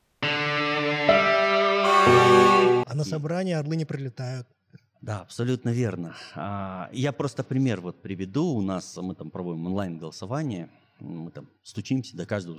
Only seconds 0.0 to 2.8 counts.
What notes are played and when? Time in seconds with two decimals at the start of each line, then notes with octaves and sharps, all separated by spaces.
0.23 D3
1.09 G3 E5
1.84 F#4 C#5 G5
2.06 B2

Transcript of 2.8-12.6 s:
А на собрание орлы не прилетают. Да, абсолютно верно. Я просто пример вот приведу. У нас мы там проводим онлайн-голосование мы там стучимся до каждого